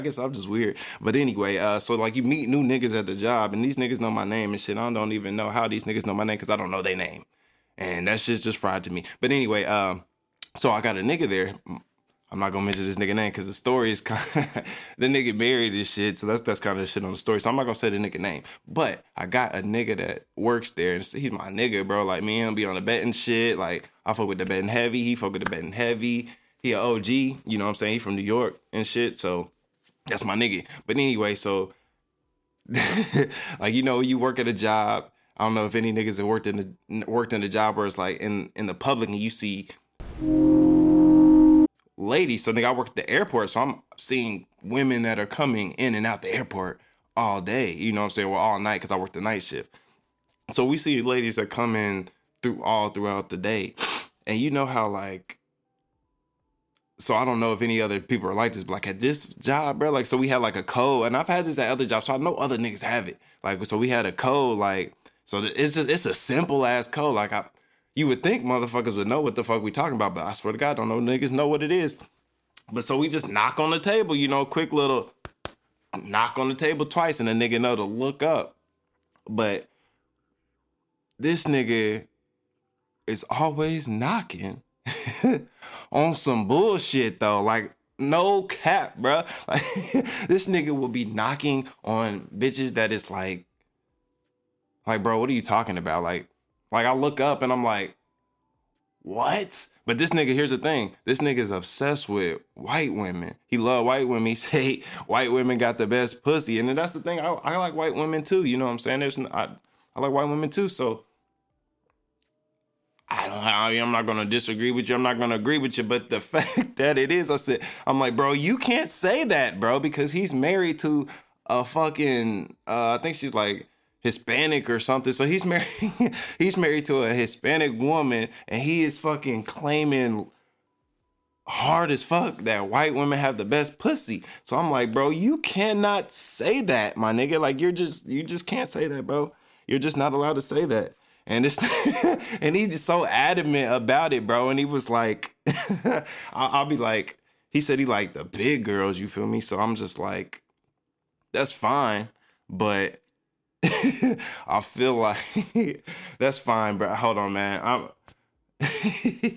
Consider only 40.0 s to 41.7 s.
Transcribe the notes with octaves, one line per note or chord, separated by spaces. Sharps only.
C3 F3 C4 D#4